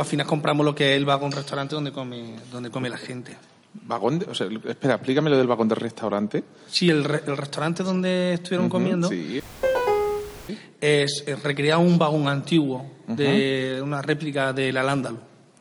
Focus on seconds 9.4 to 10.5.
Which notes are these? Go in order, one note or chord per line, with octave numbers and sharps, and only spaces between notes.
C5
B4
G#4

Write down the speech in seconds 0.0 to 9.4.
al final compramos lo que es el vagón restaurante donde come, donde come la gente. ¿Vagón? De, o sea, espera, explícame lo del vagón del restaurante. Sí, el, el restaurante donde estuvieron comiendo